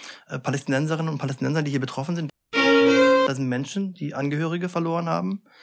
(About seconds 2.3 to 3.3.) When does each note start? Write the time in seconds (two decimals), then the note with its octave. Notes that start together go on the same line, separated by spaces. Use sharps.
2.54 C#4 A#4
2.88 C5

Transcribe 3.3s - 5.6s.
Das sind Menschen, die Angehörige verloren haben.